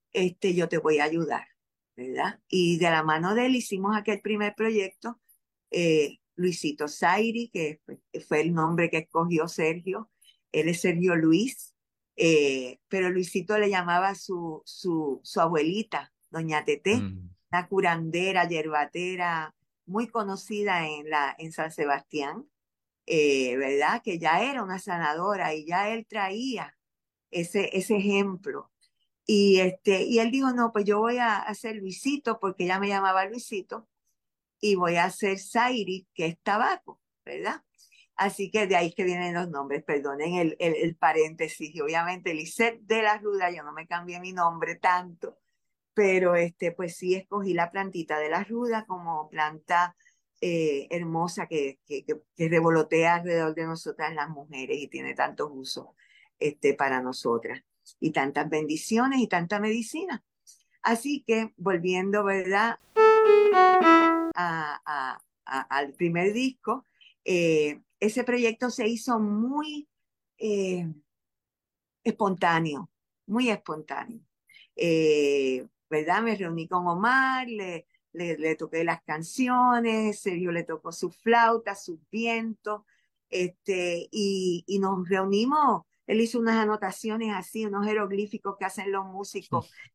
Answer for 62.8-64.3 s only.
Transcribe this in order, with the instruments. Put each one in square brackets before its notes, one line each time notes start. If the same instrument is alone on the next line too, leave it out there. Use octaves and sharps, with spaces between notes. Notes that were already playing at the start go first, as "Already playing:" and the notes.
[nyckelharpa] A4
G#4
F#4
E4